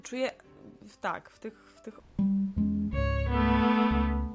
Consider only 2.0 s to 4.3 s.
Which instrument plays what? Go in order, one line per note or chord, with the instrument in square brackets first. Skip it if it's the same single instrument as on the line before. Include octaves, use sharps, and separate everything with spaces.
[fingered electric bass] G3
E2 G#3 C#4
[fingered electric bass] C#2 G#2 [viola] C#5
[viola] A3 B3
[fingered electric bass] C#2